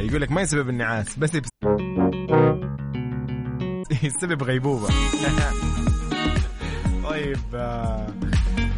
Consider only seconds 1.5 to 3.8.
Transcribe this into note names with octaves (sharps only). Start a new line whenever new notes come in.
C#2 G#2
F#3
C#2 F#2 A#2
F#3
B2 D#3 F#3
C#2
C#2
C#2
B2
C#2
B2
C#2
F#3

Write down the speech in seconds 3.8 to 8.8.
يسبب غيبوبة. طيب آه